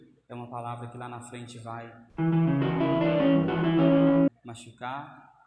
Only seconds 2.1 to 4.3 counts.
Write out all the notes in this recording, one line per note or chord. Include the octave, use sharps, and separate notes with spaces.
E3
E3
C#3
E2 F#4
C#3 E4
E2
E3 D4
E3 C#4
G2
E3 F#4
E3 E4
E3 C#4
E3
E3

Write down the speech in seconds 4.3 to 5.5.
machucar,